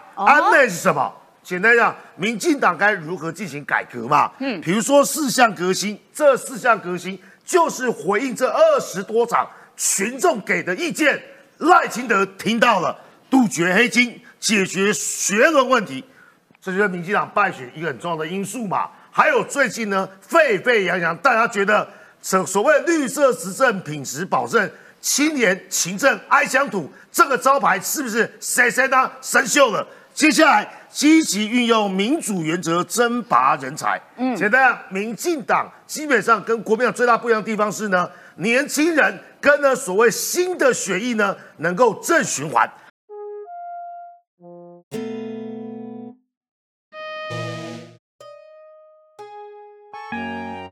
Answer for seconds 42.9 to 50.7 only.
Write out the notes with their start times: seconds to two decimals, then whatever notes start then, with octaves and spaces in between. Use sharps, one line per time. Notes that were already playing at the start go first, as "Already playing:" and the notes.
43.09 G#4
43.46 F5
44.40 F3
44.91 B2 G#3 A3 B3 F5 A#5
46.94 D#5
47.30 A#2 E3
48.21 D#5
49.19 G#4
49.94 A4 G#5 C#6
50.12 F#2 A#3 G5 G#5 A#5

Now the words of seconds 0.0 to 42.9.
安内是什么？简单讲，民进党该如何进行改革嘛？嗯，比如说四项革新，这四项革新就是回应这二十多场群众给的意见。赖清德听到了，杜绝黑金。解决学伦问题，这就是民进党败选一个很重要的因素嘛。还有最近呢，沸沸扬扬，大家觉得所所谓绿色执政品质保证、青年勤政爱乡土这个招牌是不是谁谁当生锈了？接下来积极运用民主原则征拔人才。嗯，简单民进党基本上跟国民党最大不一样的地方是呢，年轻人跟呢所谓新的血液呢能够正循环。